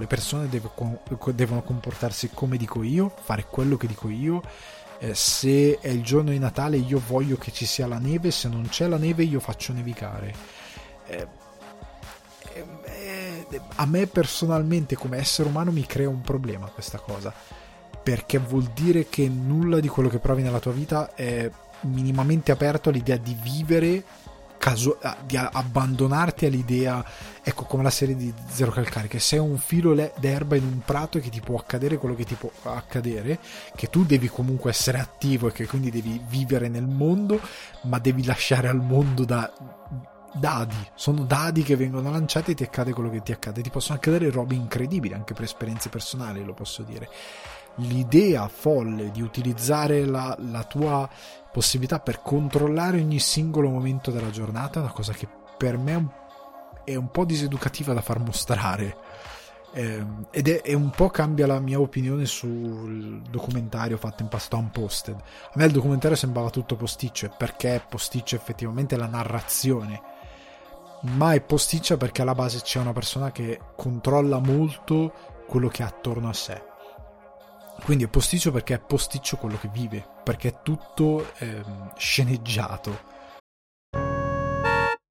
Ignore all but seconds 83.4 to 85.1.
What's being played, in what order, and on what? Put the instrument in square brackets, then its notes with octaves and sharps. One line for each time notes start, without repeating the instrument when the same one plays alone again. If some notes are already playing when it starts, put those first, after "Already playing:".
[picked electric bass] E1 C#3 [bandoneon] C#5
[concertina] A#4 A5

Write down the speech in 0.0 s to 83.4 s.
Le persone devono comportarsi come dico io fare quello che dico io eh, se è il giorno di Natale io voglio che ci sia la neve, se non c'è la neve io faccio nevicare. Eh, eh, a me personalmente come essere umano mi crea un problema questa cosa, perché vuol dire che nulla di quello che provi nella tua vita è minimamente aperto all'idea di vivere caso- di abbandonarti all'idea, ecco come la serie di Zero Calcare, che sei un filo d'erba in un prato e che ti può accadere quello che ti può accadere, che tu devi comunque essere attivo e che quindi devi vivere nel mondo, ma devi lasciare al mondo da dadi, sono dadi che vengono lanciati e ti accade quello che ti accade, ti possono accadere robe incredibili anche per esperienze personali, lo posso dire. L'idea folle di utilizzare la, la tua possibilità per controllare ogni singolo momento della giornata è una cosa che per me è un po' diseducativa da far mostrare. Eh, ed è, è, un po' cambia la mia opinione sul documentario fatto in passato Unposted. A me il documentario sembrava tutto posticcio, perché posticcio effettivamente la narrazione, ma è posticcia perché alla base c'è una persona che controlla molto quello che ha attorno a sé quindi è posticcio perché è posticcio quello che vive, perché è tutto ehm, sceneggiato.